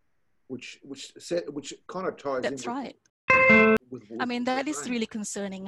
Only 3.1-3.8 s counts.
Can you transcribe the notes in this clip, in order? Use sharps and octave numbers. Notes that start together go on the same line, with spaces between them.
C5
A3